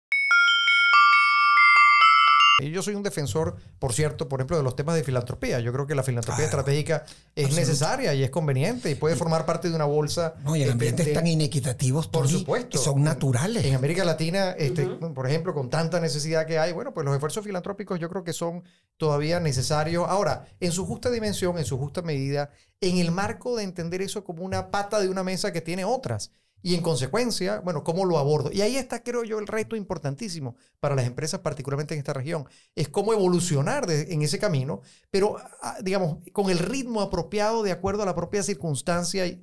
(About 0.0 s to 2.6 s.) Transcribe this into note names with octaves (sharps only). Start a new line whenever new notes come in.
C#7
F6
G7
C#7
D6
C#7
C7
D6
E6
E6
F7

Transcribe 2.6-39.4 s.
Y yo soy un defensor, por cierto, por ejemplo, de los temas de filantropía. Yo creo que la filantropía estratégica es necesaria y es conveniente y puede formar parte de una bolsa. No, y el ambiente es tan inequitativos, por supuesto. Son naturales. En América Latina, este, por ejemplo, con tanta necesidad que hay, bueno, pues los esfuerzos filantrópicos yo creo que son todavía necesarios. Ahora, en su justa dimensión, en su justa medida, en el marco de entender eso como una pata de una mesa que tiene otras. Y en consecuencia, bueno, ¿cómo lo abordo? Y ahí está, creo yo, el reto importantísimo para las empresas, particularmente en esta región, es cómo evolucionar en ese camino, pero, ah, digamos, con el ritmo apropiado de acuerdo a la propia circunstancia